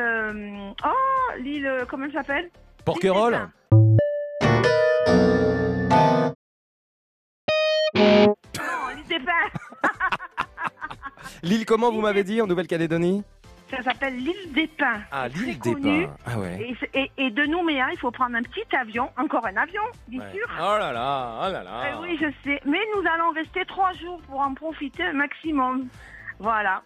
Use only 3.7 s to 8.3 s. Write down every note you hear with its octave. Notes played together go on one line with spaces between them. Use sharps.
A2
D5
D2 A#2 G3 D4 F#4
A#4 B4 D#5 A6
B1 F2 A#4
C3 D#3 F3 B3
D#5
G#3 A#3 F#4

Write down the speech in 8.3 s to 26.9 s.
Non, l'île des Pins. L'île comment vous m'avez dit en Nouvelle-Calédonie Ça s'appelle l'île des Pins. Ah, l'île des. Pins. Ah ouais. Et, et, et de Nouméa, il faut prendre un petit avion, encore un avion, bien Ouais. sûr. Oh là là, oh là là. Eh oui, je sais. Mais nous allons rester trois jours pour en profiter un maximum. Voilà.